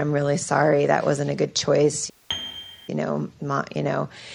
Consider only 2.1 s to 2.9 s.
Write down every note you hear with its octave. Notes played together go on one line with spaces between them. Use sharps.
G7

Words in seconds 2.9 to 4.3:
You know, mo- you know,